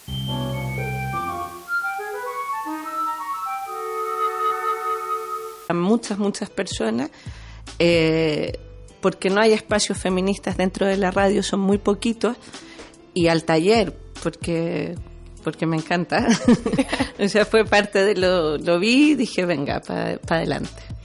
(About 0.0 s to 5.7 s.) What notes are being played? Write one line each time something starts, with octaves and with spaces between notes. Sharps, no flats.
C2 C3 G7
B2 E3 C#4 D4
F3 C#7
A#4 G5 D7
F2 D6
F4 F5 C#6
F6
G5
G#4
B4
C#6
A5
D#4
E6
A#5
C#6
E6
G5
F#4 A4 D#6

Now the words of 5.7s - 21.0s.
a muchas, muchas personas. Eh, porque no hay espacios feministas dentro de la radio, son muy poquitos. Y al taller, porque porque me encanta. o sea, fue parte de lo, lo vi y dije, venga, para adelante.